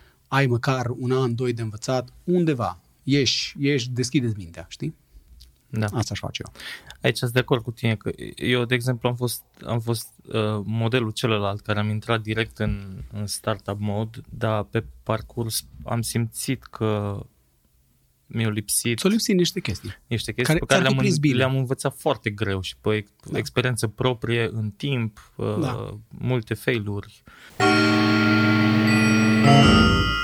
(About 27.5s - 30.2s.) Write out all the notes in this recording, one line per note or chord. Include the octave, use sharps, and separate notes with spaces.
A2 D#4 G4 F#5 C#6 F6 A#6
B6 D#7
C#3 A#3 E6 C7 F7
A1 E2 G2 D#6 F6